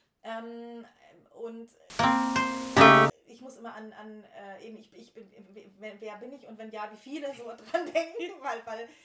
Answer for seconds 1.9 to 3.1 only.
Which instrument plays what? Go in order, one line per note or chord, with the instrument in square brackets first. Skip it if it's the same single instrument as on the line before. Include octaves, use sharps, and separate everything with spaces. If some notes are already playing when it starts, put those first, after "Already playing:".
[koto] A#3 C4
C5
[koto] C#3 A#3 D#4 [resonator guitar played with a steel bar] A3 G4